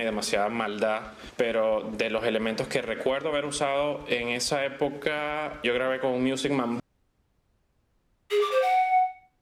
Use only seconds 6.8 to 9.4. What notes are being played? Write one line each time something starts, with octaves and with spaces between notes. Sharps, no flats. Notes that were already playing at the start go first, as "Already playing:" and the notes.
G#4
D6
C5
F#5